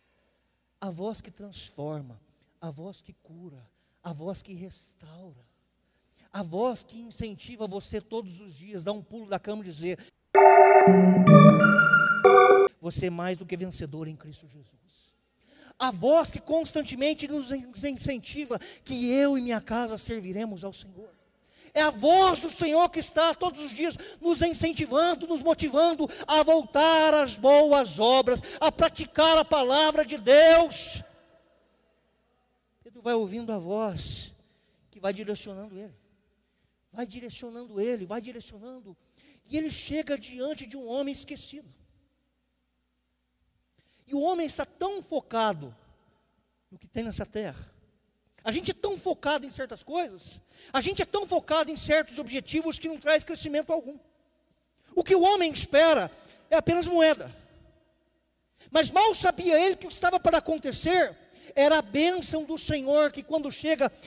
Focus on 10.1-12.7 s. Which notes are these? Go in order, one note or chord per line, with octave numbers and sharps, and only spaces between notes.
G4 D#5 F5 F#5 A5
F#3
D#3 G#3 D5 D6
F6
G4 B4 F#5 D6